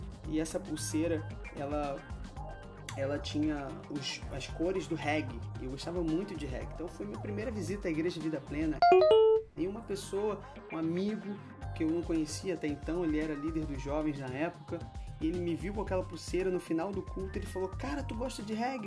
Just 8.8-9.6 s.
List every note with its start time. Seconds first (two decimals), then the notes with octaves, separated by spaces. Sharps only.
8.82 F5
8.92 F#4
9.01 D#5
9.11 A4